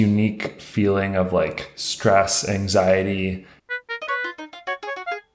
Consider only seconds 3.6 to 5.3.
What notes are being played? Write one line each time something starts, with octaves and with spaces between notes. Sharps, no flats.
B4
A#4
D#5
B4 C#5
F4
D#4
F4
F#4 C#5
G#4
C#5
F#4
F5
G#4